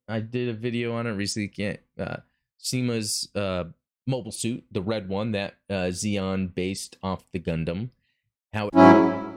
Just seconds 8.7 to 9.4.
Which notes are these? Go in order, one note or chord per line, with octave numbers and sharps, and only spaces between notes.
G#2 F#3 C#4 E4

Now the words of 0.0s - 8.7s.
I did a video on it recently. Can't uh, CIMA's uh, mobile suit, the red one that uh, Zeon based off the Gundam. How